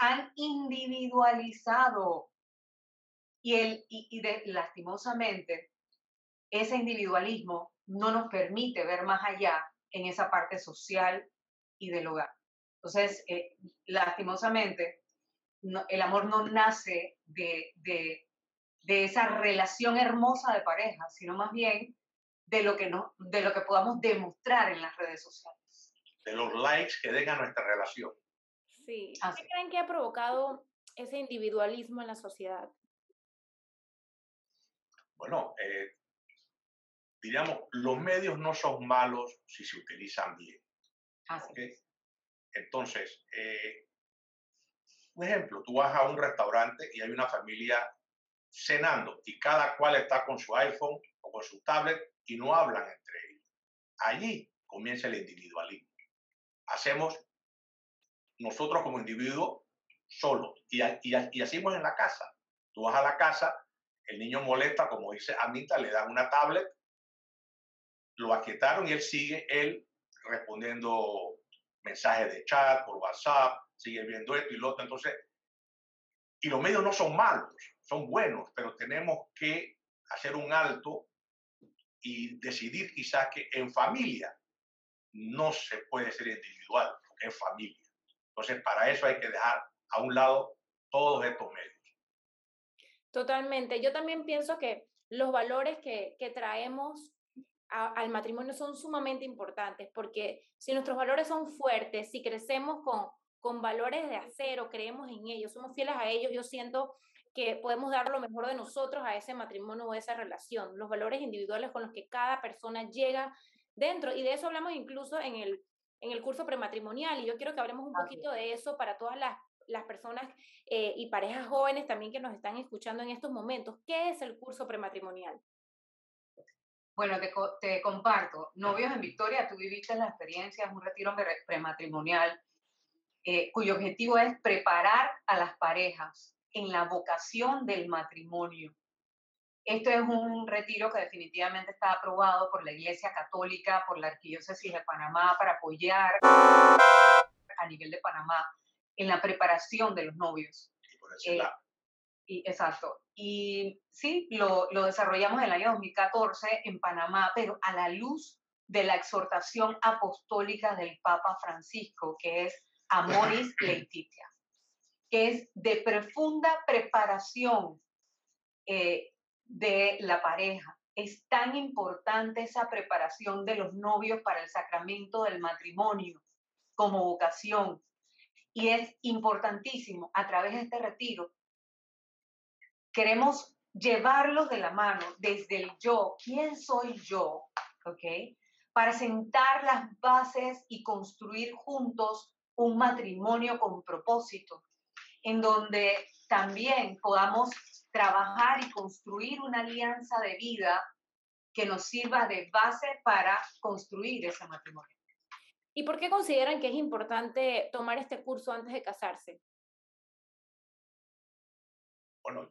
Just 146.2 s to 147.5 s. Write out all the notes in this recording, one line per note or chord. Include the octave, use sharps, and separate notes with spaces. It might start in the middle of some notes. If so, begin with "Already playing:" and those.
C4 C#4 F#4 A4 B4 D5
B4 C5 E5 F5 G5